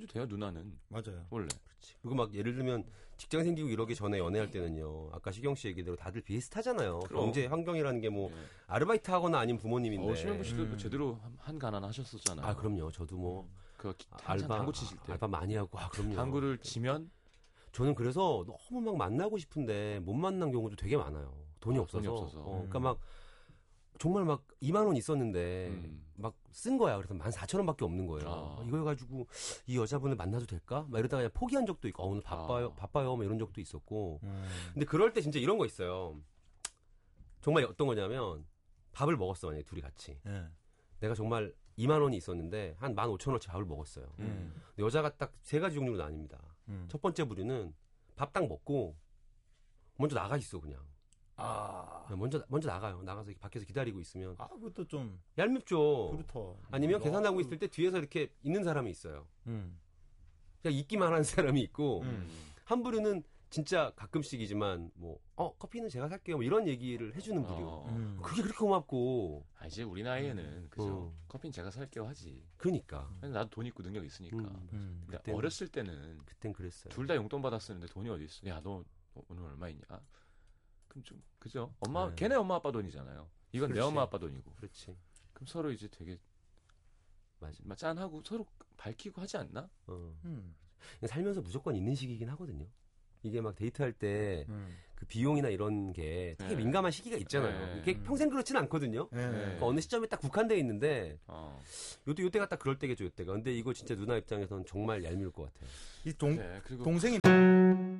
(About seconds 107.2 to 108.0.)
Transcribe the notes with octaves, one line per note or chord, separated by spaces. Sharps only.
F#3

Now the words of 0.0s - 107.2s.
돼요, 누나는. 맞아요. 원래. 그렇지. 그리고 막 예를 들면 직장 생기고 이러기 전에 연애할 때는요. 아까 시경 씨 얘기대로 다들 비슷하잖아요. 그럼. 경제 환경이라는 게뭐 예. 아르바이트 하거나 아닌 부모님인데. 어, 심현보 씨도 음. 제대로 한, 한 가난 하셨었잖아요. 아 그럼요. 저도 뭐그 기- 아, 알바 당구 치실 때. 알바 많이 하고 아 그럼요. 당구를 치면 저는 그래서 너무 막 만나고 싶은데 못 만난 경우도 되게 많아요. 돈이 아, 없어서. 돈이 없어서. 어, 그러니까 막 정말 막 2만 원 있었는데 음. 막쓴 거야. 그래서 14,000원밖에 없는 거예요. 아. 이걸 가지고 이 여자분을 만나도 될까? 막 이러다가 그냥 포기한 적도 있고 어, 오늘 바빠요. 아. 바빠요. 뭐 이런 적도 있었고. 음. 근데 그럴 때 진짜 이런 거 있어요. 정말 어떤 거냐면 밥을 먹었어 만약에 둘이 같이. 예. 내가 정말 2만 원이 있었는데 한 15,000원어치 밥을 먹었어요. 음. 근데 여자가 딱세 가지 종류로 나뉩니다. 음. 첫 번째 부류는 밥딱 먹고 먼저 나가 있어 그냥. 아, 먼저 먼저 나가요. 나가서 밖에서 기다리고 있으면 아 그것도 좀 얄밉죠. 그렇다. 아니면 어. 계산하고 있을 때 뒤에서 이렇게 있는 사람이 있어요. 음. 그냥 있기만 한 사람이 있고 음. 한 부류는 진짜 가끔씩이지만 뭐어 커피는 제가 살게요. 뭐 이런 얘기를 해주는 부류. 어. 음. 그게 그렇게 고맙고 아, 이제 우리 나이에는 그죠. 음. 커피는 제가 살게요 하지. 그러니까 나도 돈 있고 능력 있으니까. 음. 음. 근데 그때는- 어렸을 때는 그땐 그랬어요. 둘다 용돈 받았었는데 돈이 어디 있어? 야, 너 오늘 얼마 있냐? 그럼 좀 그죠? 엄마 네. 걔네 엄마 아빠 돈이잖아요. 이건 내 그렇지. 엄마 아빠 돈이고. 그렇지. 그럼 서로 이제 되게 맞아. 막 짠하고 서로 밝히고 하지 않나? 어. 음. 살면서 무조건 있는 시기긴 하거든요. 이게 막 데이트할 때그 음. 비용이나 이런 게 되게 네. 민감한 시기가 있잖아요. 네. 이게 평생 그렇지는 않거든요. 예. 네. 그러니까 어느 시점에 딱 국한되어 있는데 어. 요때 요때가 딱 그럴 때겠죠, 요때가. 근데 이거 진짜 누나 입장에서는 정말 얄미울 것 같아요. 이 동, 네, 동생의